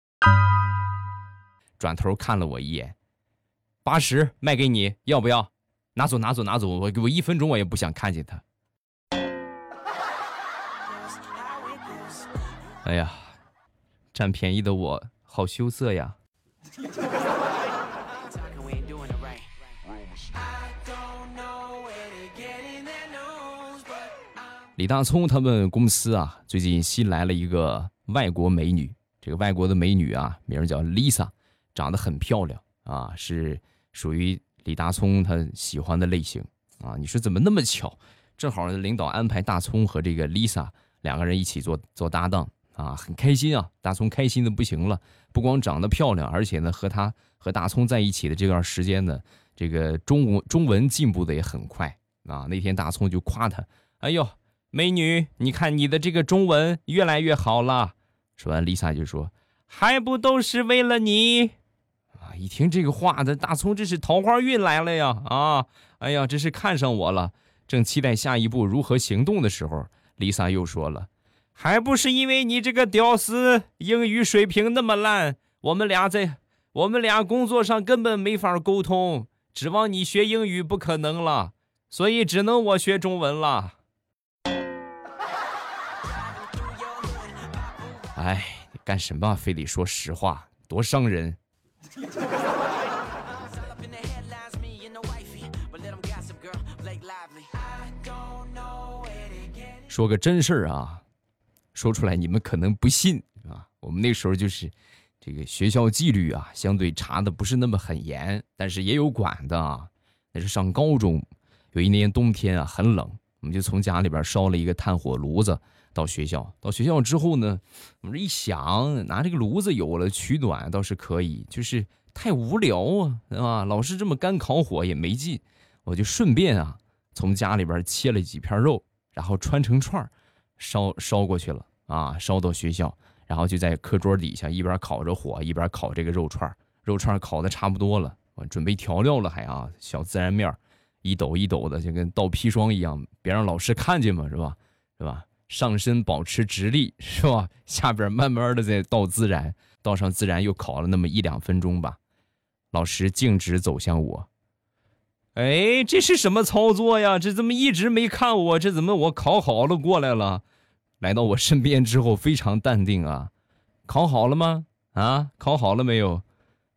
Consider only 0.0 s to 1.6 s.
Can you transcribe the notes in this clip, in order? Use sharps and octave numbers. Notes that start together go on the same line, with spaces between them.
G2 B5 D#6 F6 G6